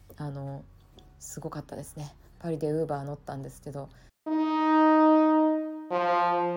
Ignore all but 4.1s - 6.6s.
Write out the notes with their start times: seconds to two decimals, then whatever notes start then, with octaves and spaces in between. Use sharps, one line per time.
4.28 D#4
5.91 F3